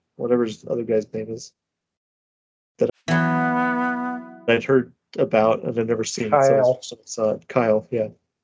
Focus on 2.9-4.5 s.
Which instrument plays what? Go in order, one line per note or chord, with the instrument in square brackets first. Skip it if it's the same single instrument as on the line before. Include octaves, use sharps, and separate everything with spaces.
[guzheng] E3 F#3 [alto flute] B3